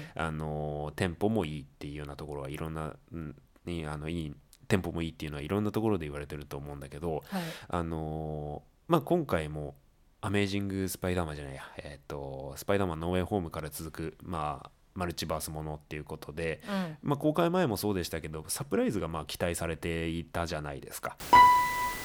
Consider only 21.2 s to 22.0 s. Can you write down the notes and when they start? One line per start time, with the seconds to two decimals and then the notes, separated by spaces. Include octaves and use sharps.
21.33 B5 B6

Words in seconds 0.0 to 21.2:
あのーテンポもいいっていうようなところはいろんな、うん、いいあのいいテンポもいいっていうのはいろんなところで言われてると思うんだけど、はい。あのーまあ今回もアメージング・スパイダーマンじゃないや、えっ、と、スパイダーマンノーウェイホームから続く、まあ、マルチバースものっていうことで、うん。まあ公開前もそうでしたけど、サプライズがまあ期待されていたじゃないですか。